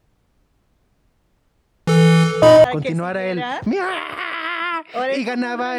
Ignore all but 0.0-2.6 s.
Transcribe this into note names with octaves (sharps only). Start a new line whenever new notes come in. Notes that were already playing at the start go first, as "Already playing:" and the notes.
E3 A4
A#2 D#4 D#5 B5